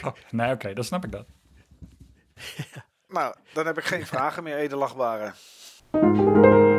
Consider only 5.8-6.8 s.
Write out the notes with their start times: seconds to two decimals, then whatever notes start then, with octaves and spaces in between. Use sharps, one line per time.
5.94 D#4
6.02 G#2 F4
6.19 G4
6.27 G#4
6.35 G#2 A#4
6.44 C5
6.51 A#4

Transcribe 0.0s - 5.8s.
Oh, nee, oké, dan snap ik dat. Nou, dan heb ik geen vragen meer, edelachtbare.